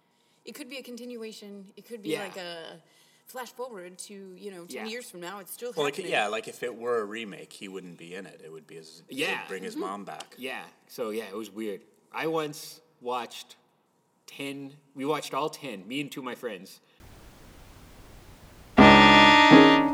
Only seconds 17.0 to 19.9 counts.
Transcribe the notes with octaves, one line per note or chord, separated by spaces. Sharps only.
C#2 D4 D#4
D#3 C#4 G#4